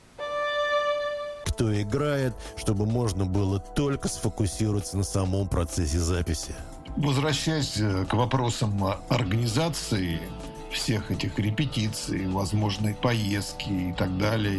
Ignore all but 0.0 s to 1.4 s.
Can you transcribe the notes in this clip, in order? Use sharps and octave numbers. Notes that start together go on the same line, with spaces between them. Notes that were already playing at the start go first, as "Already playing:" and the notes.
D5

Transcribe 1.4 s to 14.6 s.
кто играет, чтобы можно было только сфокусироваться на самом процессе записи. Возвращаясь э, к вопросам организации всех этих репетиций, возможной поездки и так далее,